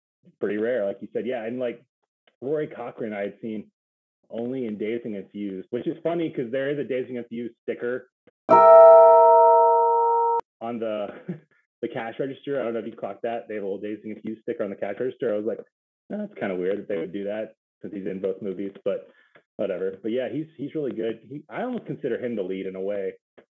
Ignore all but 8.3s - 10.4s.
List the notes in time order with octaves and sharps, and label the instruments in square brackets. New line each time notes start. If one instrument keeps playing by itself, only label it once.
[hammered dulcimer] A#4 E5 G5